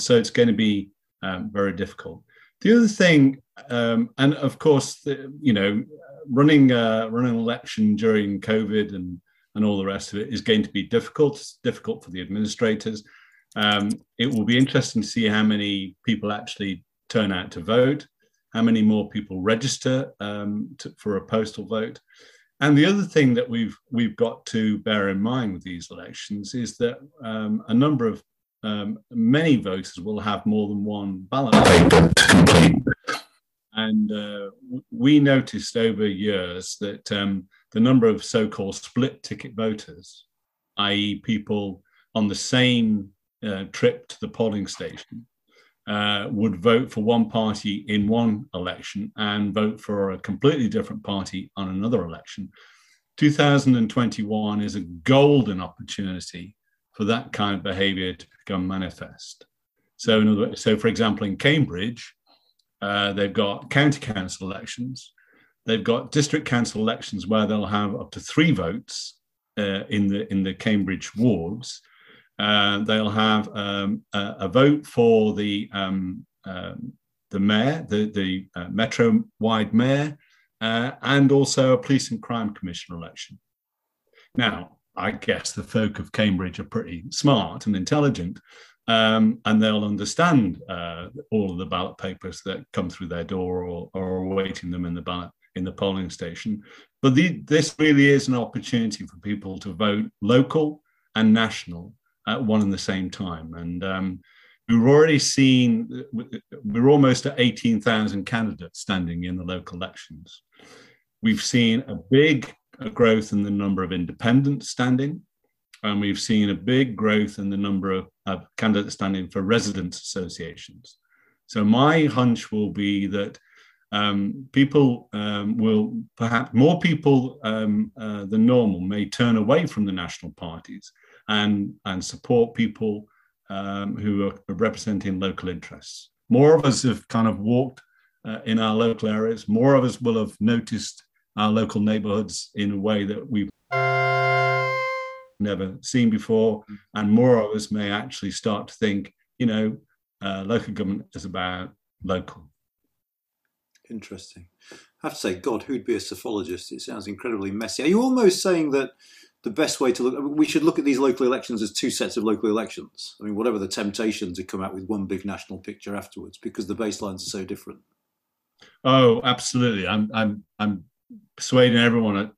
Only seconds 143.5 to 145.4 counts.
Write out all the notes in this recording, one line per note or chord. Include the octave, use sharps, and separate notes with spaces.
C3 C5 F5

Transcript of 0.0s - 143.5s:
so it's going to be um, very difficult. The other thing, um, and of course, the, you know, running uh, running an election during COVID and and all the rest of it is going to be difficult. It's difficult for the administrators. Um, it will be interesting to see how many people actually turn out to vote, how many more people register um, to, for a postal vote. And the other thing that we've we've got to bear in mind with these elections is that um, a number of um, many voters will have more than one ballot paper to complete. And uh, we noticed over years that um, the number of so called split ticket voters, i.e., people on the same uh, trip to the polling station, uh, would vote for one party in one election and vote for a completely different party on another election. 2021 is a golden opportunity for that kind of behavior to become manifest. So, other so for example, in Cambridge, uh, they've got county council elections. They've got district council elections where they'll have up to three votes uh, in the in the Cambridge wards. Uh, they'll have um, a, a, vote for the um, um, the mayor, the the uh, metro wide mayor, uh, and also a police and crime commission election. Now, I guess the folk of Cambridge are pretty smart and intelligent, um, and they'll understand uh, all of the ballot papers that come through their door or, or awaiting them in the ballot in the polling station. But the, this really is an opportunity for people to vote local and national at one and the same time. And um, we've already seen we're almost at 18,000 candidates standing in the local elections. We've seen a big growth in the number of independents standing, and we've seen a big growth in the number of, of candidates standing for residents associations. So my hunch will be that um, people um, will perhaps more people um, uh, than normal may turn away from the national parties and and support people um, who are representing local interests. More of us have kind of walked uh, in our local areas. More of us will have noticed our local neighborhoods in a way that we've